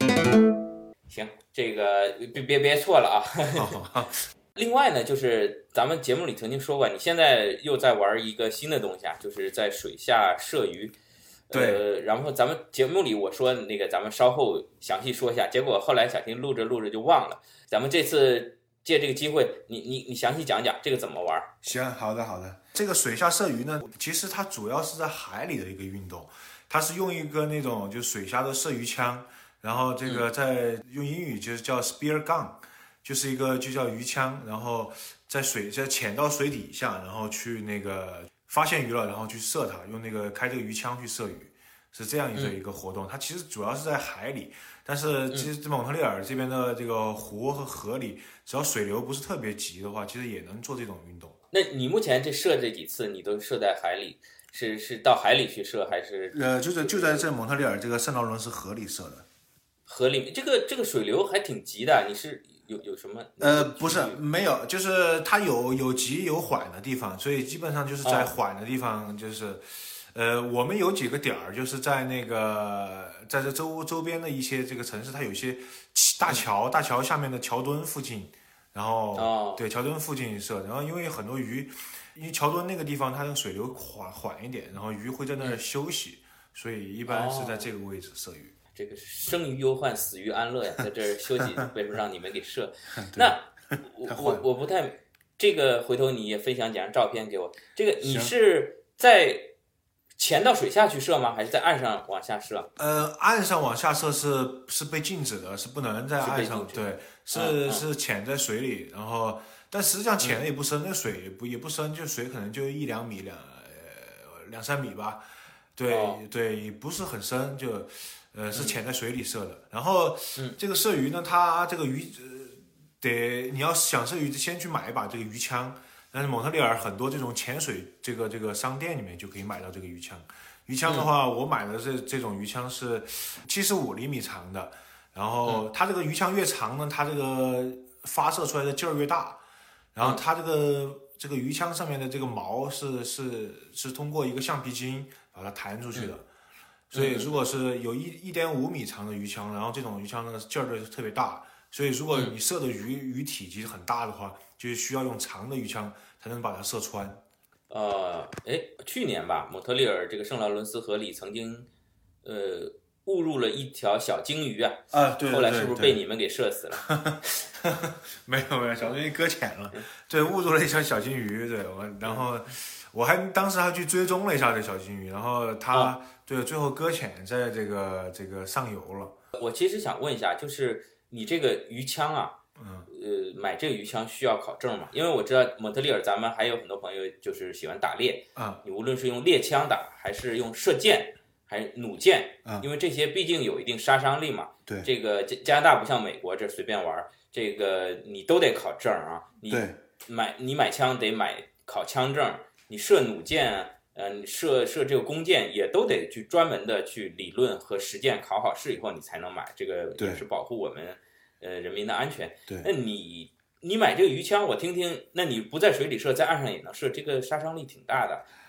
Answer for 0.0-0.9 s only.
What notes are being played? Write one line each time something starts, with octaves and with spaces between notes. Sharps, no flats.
C3
B3
E3
B2
A3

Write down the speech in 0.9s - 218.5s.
行，这个别别别错了啊。另外呢，就是咱们节目里曾经说过，你现在又在玩一个新的东西啊，就是在水下射鱼。对。然后咱们节目里我说那个，咱们稍后详细说一下。结果后来小新录着录着就忘了。咱们这次借这个机会，你你你详细讲讲这个怎么玩？行，好的好的。这个水下射鱼呢，其实它主要是在海里的一个运动，它是用一个那种就水下的射鱼枪，然后这个在用英语就是叫 spear gun。就是一个就叫鱼枪，然后在水在潜到水底下，然后去那个发现鱼了，然后去射它，用那个开这个鱼枪去射鱼，是这样一个一个活动。它其实主要是在海里，但是其实蒙特利尔这边的这个湖和河里，只要水流不是特别急的话，其实也能做这种运动。那你目前这射这几次，你都射在海里，是是到海里去射还是？呃，就是就在这蒙特利尔这个圣劳伦斯河里射的。河里面这个这个水流还挺急的，你是？有有什么？呃，不是，没有，就是它有有急有缓的地方，所以基本上就是在缓的地方，就是，呃，我们有几个点儿，就是在那个在这周周边的一些这个城市，它有一些大桥，大桥下面的桥墩附近，然后哦对桥墩附近设，然后因为很多鱼，因为桥墩那个地方它的水流缓缓一点，然后鱼会在那儿休息，所以一般是在这个位置设鱼。这个生于忧患，死于安乐呀， 在这儿休息，为什么让你们给设？那我我我不太，这个回头你也分享几张照片给我。这个你是在潜到水下去射吗？还是在岸上往下射？呃，岸上往下射是是被禁止的，是不能在岸上。对，是是潜在水里，然后但实际上潜的也不深，那水也不也不深，就水可能就一两米两呃两三米吧。对对，也不是很深，就。呃，是潜在水里射的。然后，这个射鱼呢，它这个鱼，得你要想射鱼，先去买一把这个鱼枪。但是蒙特利尔很多这种潜水这个这个商店里面就可以买到这个鱼枪。鱼枪的话，我买的这这种鱼枪是七十五厘米长的。然后它这个鱼枪越长呢，它这个发射出来的劲儿越大。然后它这个这个鱼枪上面的这个毛是是是通过一个橡皮筋把它弹出去的。所以，如果是有一一点五米长的鱼枪，然后这种鱼枪呢劲儿就特别大，所以如果你射的鱼鱼体积很大的话，就需要用长的鱼枪才能把它射穿。呃，哎，去年吧，蒙特利尔这个圣劳伦斯河里曾经，呃，误入了一条小鲸鱼啊。啊，对。后来是不是被你们给射死了？没有没有，小鲸鱼搁浅了。对，误入了一条小鲸鱼。对，我然后。我还当时还去追踪了一下这小金鱼，然后它对最后搁浅在这个这个上游了。我其实想问一下，就是你这个鱼枪啊，嗯，呃，买这个鱼枪需要考证嘛？因为我知道蒙特利尔，咱们还有很多朋友就是喜欢打猎啊。你无论是用猎枪打，还是用射箭，还是弩箭啊，因为这些毕竟有一定杀伤力嘛。对，这个加加拿大不像美国这随便玩，这个你都得考证啊。你买你买枪得买考枪证，你射弩箭，嗯，射射这个弓箭也都得去专门的去理论和实践考好试以后你才能买，这个也是保护我们。呃，人民的安全。对，那你你买这个鱼枪，我听听，那你不在水里射，在岸上也能射，这个杀伤力挺大的。